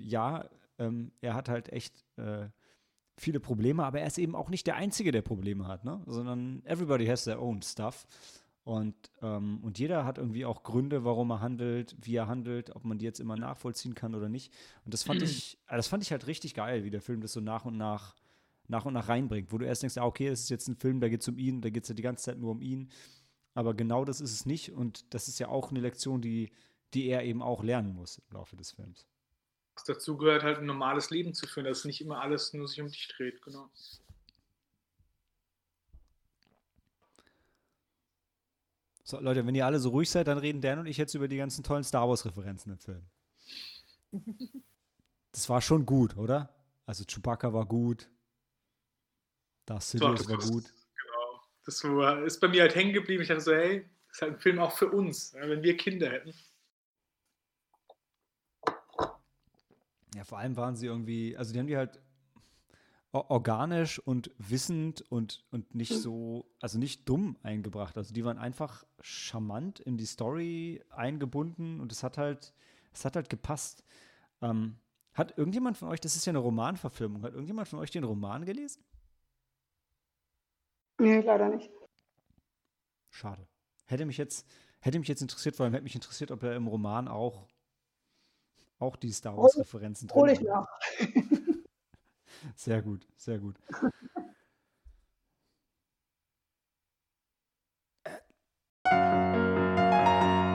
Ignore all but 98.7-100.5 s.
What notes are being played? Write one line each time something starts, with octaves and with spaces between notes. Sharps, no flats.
F#5
F#2 F5
F#2
A#3
F#2
F#2 F5
G#5
F#2
A#5
F#2 A#5